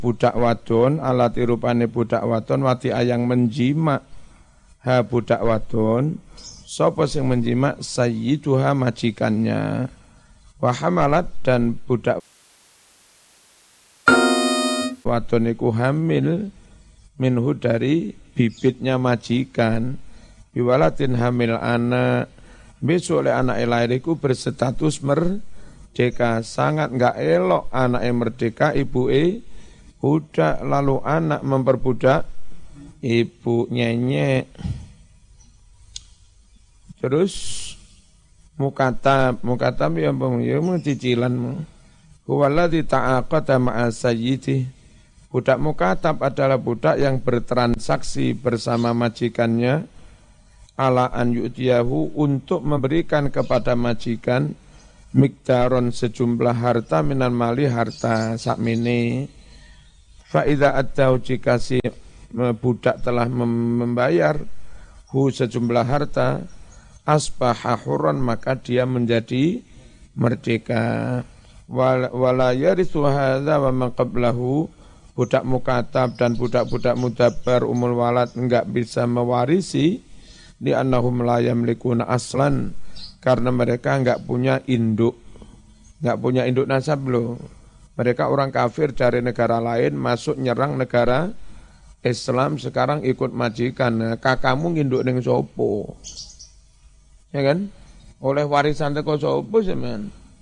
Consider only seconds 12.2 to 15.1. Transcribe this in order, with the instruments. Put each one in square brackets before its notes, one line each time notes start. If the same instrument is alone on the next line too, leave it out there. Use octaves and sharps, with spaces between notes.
[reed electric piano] B3 C4 [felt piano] F4 F#4 A#4 [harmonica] D#5 [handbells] F6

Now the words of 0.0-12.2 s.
budak wadon alati rupane budak wadon wati ayang menjima ha budak wadon sapa sing menjima sayyiduha majikannya. Wa hamalat dan budak